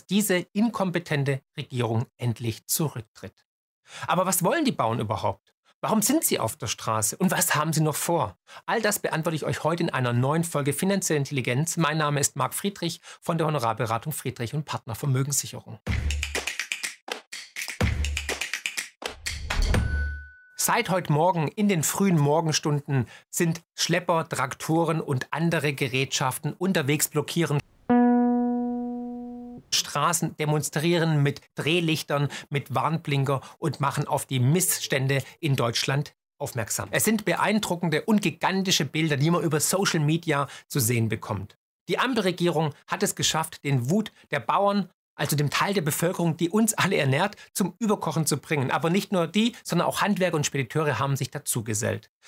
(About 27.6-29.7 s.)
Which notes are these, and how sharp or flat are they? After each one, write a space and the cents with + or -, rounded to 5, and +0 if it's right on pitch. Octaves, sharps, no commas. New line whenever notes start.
B3 -30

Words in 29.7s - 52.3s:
Straßen, demonstrieren mit Drehlichtern, mit Warnblinker und machen auf die Missstände in Deutschland aufmerksam. Es sind beeindruckende und gigantische Bilder, die man über Social Media zu sehen bekommt. Die Ampelregierung hat es geschafft, den Wut der Bauern, also dem Teil der Bevölkerung, die uns alle ernährt, zum Überkochen zu bringen. Aber nicht nur die, sondern auch Handwerker und Spediteure haben sich dazu gesellt.